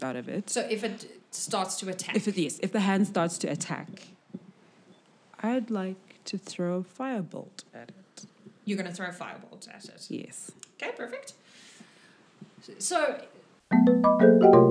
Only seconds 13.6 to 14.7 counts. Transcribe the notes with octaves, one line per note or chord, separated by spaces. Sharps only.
F#3 A3 B3
B4
D#5 B5 D6
F#3 A#3 G#4 A4 C5 G6
F#4 G4 D#5 F#5 G5
C3 A3 F4 A#4 C#5 C6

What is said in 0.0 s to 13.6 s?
out of it, So if it starts to attack. if it yes, if the hand starts to attack, I'd like to throw a firebolt at it. you're going to throw a firebolt at it. Yes. Okay, perfect. So,